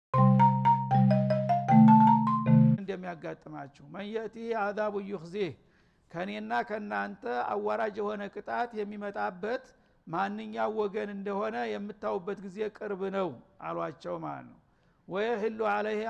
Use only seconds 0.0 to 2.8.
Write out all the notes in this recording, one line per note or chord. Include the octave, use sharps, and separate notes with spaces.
C3 G3 C6
A#5
A#5
C3 G3 G5
D#5
D#5
F5
C3 D#3 A3 G5
A5
A5
A#5
C6
C3 D#3 A3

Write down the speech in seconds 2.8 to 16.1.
እንደሚያጋጥማችሁ? መንየቲ አዛቡ ዩኽዜህ ከእኔና ከእናንተ አዋራጅ የሆነ ቅጣት የሚመጣበት ማንኛው ወገን እንደሆነ የምታውበት ጊዜ ቅርብ ነው አሏቸው ማለት ነው። ወየህሉ አለይህ